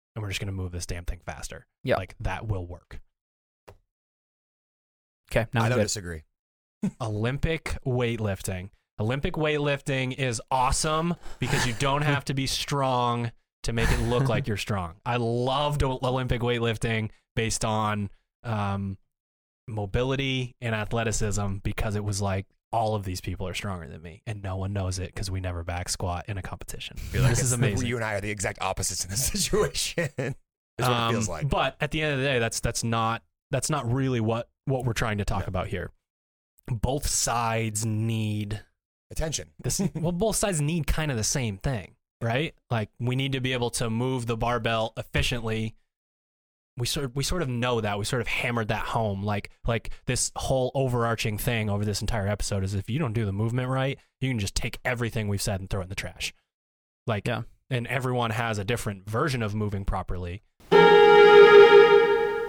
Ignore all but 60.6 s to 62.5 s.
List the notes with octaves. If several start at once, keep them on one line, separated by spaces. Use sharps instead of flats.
G#4 A#4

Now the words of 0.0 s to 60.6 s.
and we're just going to move this damn thing faster. Yeah. Like that will work. okay now I don't good. disagree. Olympic weightlifting. Olympic weightlifting is awesome because you don't have to be strong to make it look like you're strong. I loved Olympic weightlifting based on um, mobility and athleticism because it was like all of these people are stronger than me and no one knows it because we never back squat in a competition. Like this is amazing. You and I are the exact opposites in this situation. is what it feels Um, like. But at the end of the day, that's that's not that's not really what what we're trying to talk about here. Both sides need Attention. this. well, both sides need kind of the same thing, right? Like we need to be able to move the barbell efficiently. We sort we sort of know that we sort of hammered that home. Like like this whole overarching thing over this entire episode is if you don't do the movement right, you can just take everything we've said and throw it in the trash. Like Yeah. and everyone has a different version of moving properly.